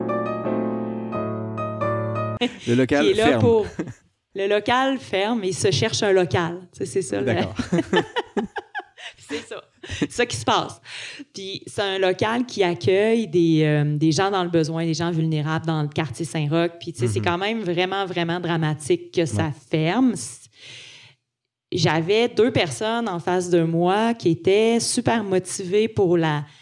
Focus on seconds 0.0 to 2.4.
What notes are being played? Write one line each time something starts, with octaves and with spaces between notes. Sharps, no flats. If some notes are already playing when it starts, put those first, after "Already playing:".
Already playing: A#2 F#3 A3 C4 D#4
D5 D6
D#5 D#6
A#2 F#3 A3 C4 D#4
A2 F#3 A3 D#5 D#6
D#5 D#6
A2 F#3 A3 D5 D6
D#5 D#6